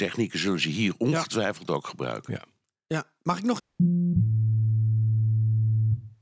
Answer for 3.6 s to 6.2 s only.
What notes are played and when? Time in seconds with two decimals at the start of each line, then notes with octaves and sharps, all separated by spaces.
3.80 F3
4.16 A2